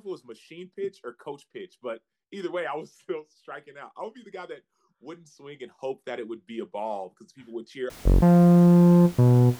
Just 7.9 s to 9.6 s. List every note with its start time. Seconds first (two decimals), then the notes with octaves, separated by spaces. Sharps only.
8.05 F#1
8.22 F3
9.18 B2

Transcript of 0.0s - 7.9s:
if it was machine pitch or coach pitch, but either way, I was still striking out. I would be the guy that wouldn't swing and hope that it would be a ball because people would cheer,